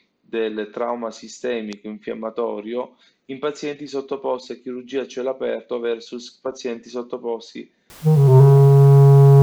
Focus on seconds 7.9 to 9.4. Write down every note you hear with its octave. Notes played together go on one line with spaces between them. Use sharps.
D#3
C#3
C3
C#3